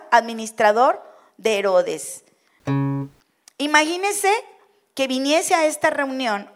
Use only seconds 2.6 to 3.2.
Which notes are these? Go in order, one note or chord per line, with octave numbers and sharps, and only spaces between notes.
C#3